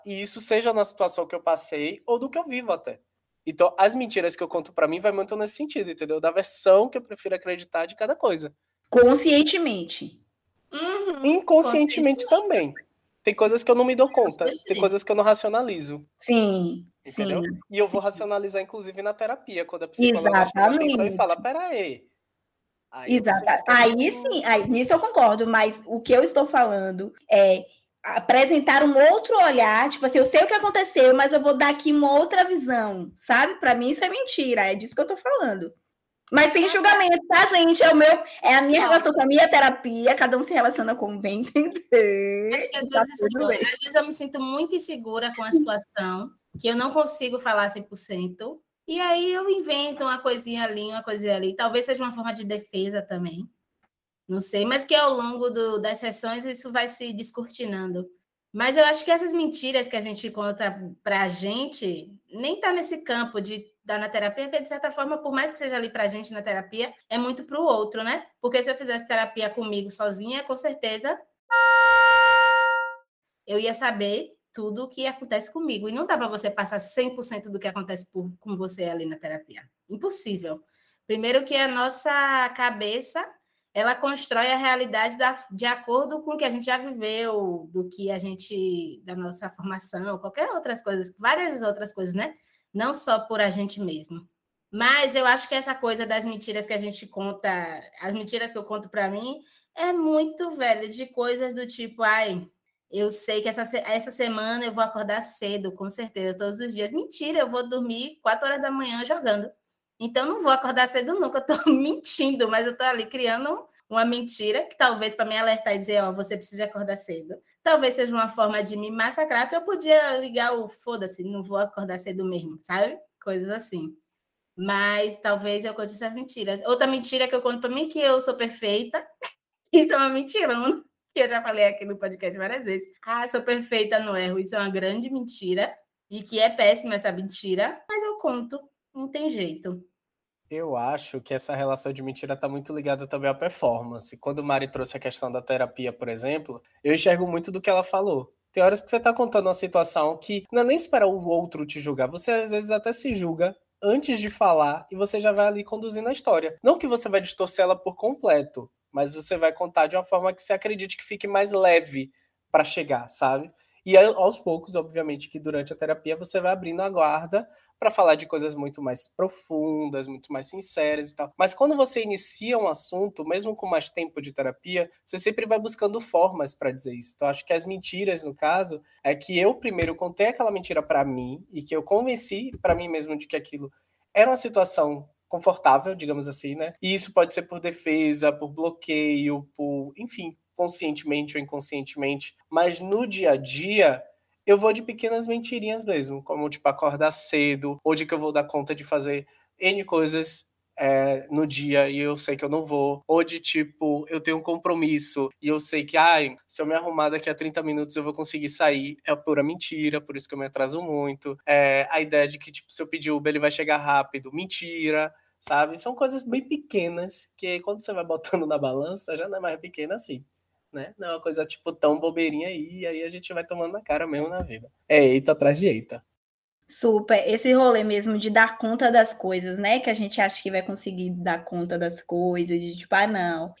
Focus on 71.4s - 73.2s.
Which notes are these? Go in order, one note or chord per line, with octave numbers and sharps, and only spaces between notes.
C5 A#5 F6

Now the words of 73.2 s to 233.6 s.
eu ia saber tudo o que acontece comigo. E não dá para você passar 100% do que acontece por, com você ali na terapia. Impossível. Primeiro que a nossa cabeça ela constrói a realidade da, de acordo com o que a gente já viveu, do que a gente, da nossa formação, qualquer outras coisas, várias outras coisas, né? Não só por a gente mesmo. Mas eu acho que essa coisa das mentiras que a gente conta, as mentiras que eu conto para mim, é muito velho, de coisas do tipo, ai, eu sei que essa, essa semana eu vou acordar cedo, com certeza, todos os dias. Mentira, eu vou dormir quatro horas da manhã jogando. Então, não vou acordar cedo nunca, eu estou mentindo, mas eu estou ali criando uma mentira, que talvez para me alertar e dizer, ó, oh, você precisa acordar cedo. Talvez seja uma forma de me massacrar, que eu podia ligar o foda-se, não vou acordar cedo mesmo, sabe? Coisas assim. Mas talvez eu conte essas mentiras. Outra mentira que eu conto para mim é que eu sou perfeita. Isso é uma mentira, que eu já falei aqui no podcast várias vezes. Ah, sou perfeita, não erro. Isso é uma grande mentira. E que é péssima essa mentira, mas eu conto, não tem jeito. Eu acho que essa relação de mentira está muito ligada também à performance. Quando o Mari trouxe a questão da terapia, por exemplo, eu enxergo muito do que ela falou. Tem horas que você está contando uma situação que não é nem esperar o outro te julgar, você às vezes até se julga antes de falar e você já vai ali conduzindo a história. Não que você vai distorcer ela por completo, mas você vai contar de uma forma que você acredite que fique mais leve para chegar, sabe? E aos poucos, obviamente, que durante a terapia você vai abrindo a guarda para falar de coisas muito mais profundas, muito mais sinceras e tal. Mas quando você inicia um assunto, mesmo com mais tempo de terapia, você sempre vai buscando formas para dizer isso. Então, acho que as mentiras, no caso, é que eu primeiro contei aquela mentira para mim e que eu convenci para mim mesmo de que aquilo era uma situação confortável, digamos assim, né? E isso pode ser por defesa, por bloqueio, por, enfim, conscientemente ou inconscientemente, mas no dia a dia eu vou de pequenas mentirinhas mesmo, como tipo acordar cedo, ou de que eu vou dar conta de fazer N coisas é, no dia e eu sei que eu não vou, ou de tipo, eu tenho um compromisso e eu sei que, ai, se eu me arrumar daqui a 30 minutos eu vou conseguir sair, é pura mentira, por isso que eu me atraso muito. É, a ideia de que, tipo, se eu pedir Uber ele vai chegar rápido, mentira, sabe? São coisas bem pequenas que quando você vai botando na balança já não é mais pequena assim né? Não é uma coisa tipo tão bobeirinha aí, e aí a gente vai tomando na cara mesmo na vida. É eita atrás de eita. Super, esse rolê mesmo de dar conta das coisas, né? Que a gente acha que vai conseguir dar conta das coisas, de tipo, ah, não.